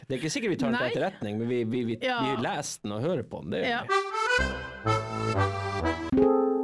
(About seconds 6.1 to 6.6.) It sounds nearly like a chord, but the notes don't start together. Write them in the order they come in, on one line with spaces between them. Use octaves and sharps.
C4 G#4 A4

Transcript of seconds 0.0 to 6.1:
Det er ikke sikkert vi tar den til etterretning, men vi, vi, vi, Ja. vi leser den og hører på den. Det gjør Ja. vi.